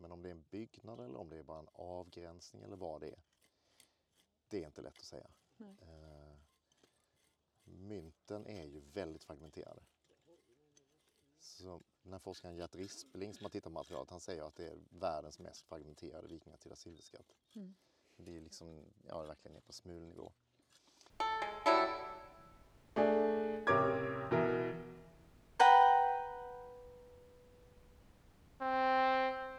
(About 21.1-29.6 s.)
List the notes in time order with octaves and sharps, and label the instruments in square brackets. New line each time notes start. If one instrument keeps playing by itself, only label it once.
[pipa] A4
G#3
F#3 G3 E4 A4
[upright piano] A3 D4 G#4
A1 C3 A#4 C#5 D6 G#6
B2 E3 A#4
[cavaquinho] B4 F#5 G5 A#5
[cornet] C4